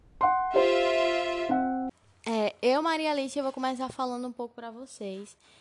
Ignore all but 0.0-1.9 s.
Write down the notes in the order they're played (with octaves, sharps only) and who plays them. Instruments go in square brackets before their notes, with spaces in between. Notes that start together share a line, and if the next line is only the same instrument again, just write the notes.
[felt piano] F#5 C6
[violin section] F4 E5 [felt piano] G4 C5
[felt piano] C4 F#5